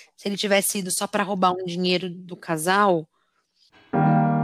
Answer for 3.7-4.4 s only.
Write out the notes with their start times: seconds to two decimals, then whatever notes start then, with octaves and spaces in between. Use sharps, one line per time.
3.93 D#3 G3 A#3